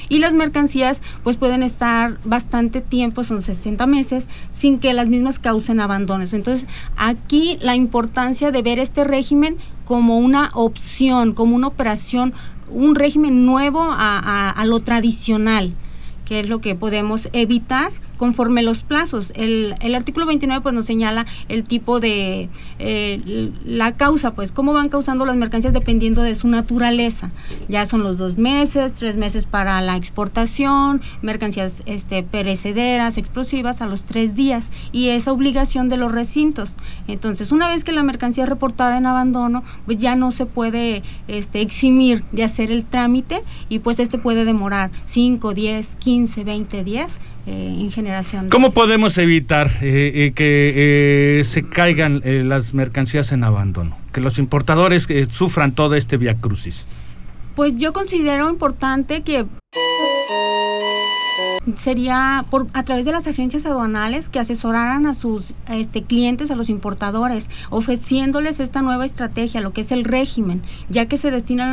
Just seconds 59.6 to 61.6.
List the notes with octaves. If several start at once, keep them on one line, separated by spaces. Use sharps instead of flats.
E3 B5
D#4
C#4
G#3 A#5
B5
F#3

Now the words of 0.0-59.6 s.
Y las mercancías pues pueden estar bastante tiempo, son 60 meses, sin que las mismas causen abandonos. Entonces, aquí la importancia de ver este régimen como una opción, como una operación, un régimen nuevo a, a lo tradicional, que es lo que podemos evitar conforme los plazos. El, el artículo 29 pues nos señala el tipo de, eh, la causa, pues cómo van causando las mercancías dependiendo de su naturaleza. Ya son los dos meses, tres meses para la exportación, mercancías este, perecederas, explosivas a los tres días y esa obligación de los recintos. Entonces, una vez que la mercancía es reportada en abandono, pues ya no se puede este, eximir de hacer el trámite y pues este puede demorar 5, 10, 15, 20 días eh. ¿Cómo podemos evitar eh, eh, que se caigan las mercancías en abandono? Que los importadores sufran todo este via crucis. Pues yo considero importante que